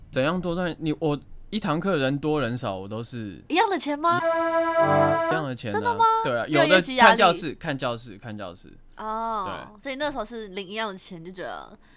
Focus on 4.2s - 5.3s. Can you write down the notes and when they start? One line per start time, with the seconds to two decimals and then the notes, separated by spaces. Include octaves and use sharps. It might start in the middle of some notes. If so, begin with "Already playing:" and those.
Already playing: E4
4.78 G2 D3 G3